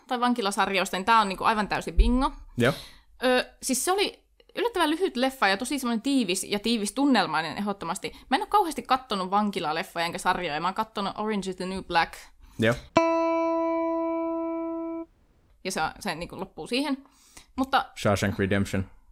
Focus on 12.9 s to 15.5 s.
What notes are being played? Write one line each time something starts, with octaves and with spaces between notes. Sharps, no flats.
E4